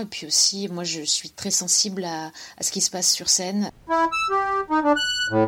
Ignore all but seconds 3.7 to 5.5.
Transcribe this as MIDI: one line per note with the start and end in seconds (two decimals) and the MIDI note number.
3.89 4.05 64
4.12 4.28 88
4.30 4.61 67
4.70 4.80 63
4.84 4.92 62
4.96 5.27 90
5.30 5.44 45